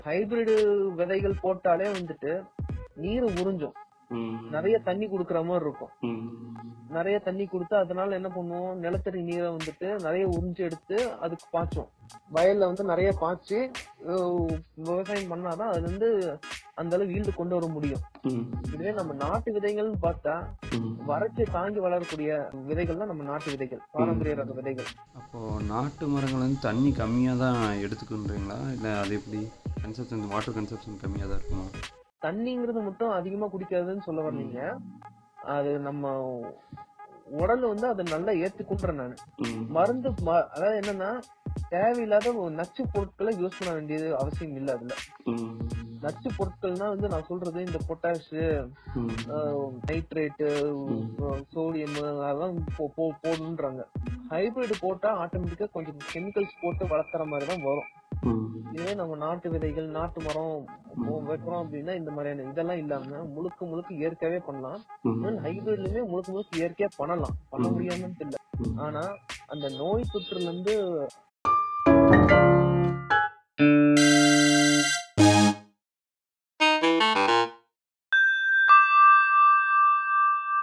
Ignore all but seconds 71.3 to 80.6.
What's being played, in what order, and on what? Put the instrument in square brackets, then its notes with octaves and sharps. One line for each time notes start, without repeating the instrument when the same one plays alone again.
[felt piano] D6
D#1 F#2 C#4 E4 C#5 D7
E1 G#2 F3 D4 A#6
C#2 F3 F4 D5 F6 B6
G#5 E6 F#6 G#6
[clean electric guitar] D3
[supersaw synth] F5 G6 B6
G#2 D#4 G#5
[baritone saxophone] D#4
E3
A3
G2
A#2
[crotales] G6
D6 G6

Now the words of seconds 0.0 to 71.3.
ஹைபிரிடு விதைகள் போட்டாலே வந்துட்டு நீர் உறிஞ்சும். நிறைய தண்ணி குடுக்கற மாதிரி இருக்கும். நிறைய தண்ணி கொடுத்து அதனால என்ன பண்ணுவோம்? நிலத்தடி நீரை வந்துட்டு நிறைய உறிஞ்சு எடுத்து அதுக்கு பாய்ச்சோம் வயல்ல வந்து நிறைய பாய்ச்சி விவசாயம் பண்ணாதான் அதுல இருந்து அந்த அளவு ஈல்டு கொண்டு வர முடியும். இதுவே நம்ம நாட்டு விதைகள்னு பார்த்தா வறட்சி தாங்கி வளரக்கூடிய விதைகள் தான் நம்ம நாட்டு விதைகள் பாரம்பரிய ரக விதைகள். அப்போது நாட்டு மரங்கள் வந்து தண்ணி கம்மியாக தான் எடுத்துக்குன்றீங்களா இல்லை அது எப்படி? கன்சப்ஷன் வாட்டர் கன்சப்ஷன் கம்மியாக தான் இருக்குமா? தண்ணிங்கிறது மட்டும் அதிகமா குடிக்காதுன்னு சொல்ல வர்றீங்க. அது நம்ம உடல் வந்து அதை நல்லா ஏத்துக்குன்றேன் நான். மருந்து அதாவது என்னன்னா தேவையில்லாத நச்சு பொருட்களை யூஸ் பண்ண வேண்டியது அவசியம் இல்ல அதுல. நச்சு பொருட்கள்னா வந்து நான் சொல்றது இந்த பொட்டாஷ் நைட்ரேட்டு சோடியம் அதெல்லாம் போடணுன்றாங்க ஹைபிரிட் போட்டா ஆட்டோமேட்டிக்கா கொஞ்சம் கெமிக்கல்ஸ் போட்டு வளர்க்குற மாதிரி தான் வரும். இதுவே நம்ம நாட்டு விதைகள் நாட்டு மரம் வைக்கிறோம் அப்படின்னா இந்த மாதிரியான இதெல்லாம் இல்லாம முழுக்க முழுக்க இயற்கையாவே பண்ணலாம். ஹைபிரிட்லயுமே முழுக்க முழுக்க இயற்கையா பண்ணலாம். பண்ண முடியாமன்னு இல்ல ஆனா அந்த நோய் தொற்றுல இருந்து